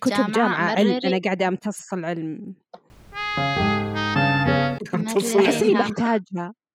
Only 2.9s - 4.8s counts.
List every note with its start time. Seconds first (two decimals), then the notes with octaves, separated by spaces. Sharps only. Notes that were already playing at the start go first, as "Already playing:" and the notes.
3.14 G#4
3.37 C#3 C#5
3.56 G#2 G4 A4
3.95 D#4
4.16 G2 C#3 A5
4.45 B3 C#4 G#4 C#5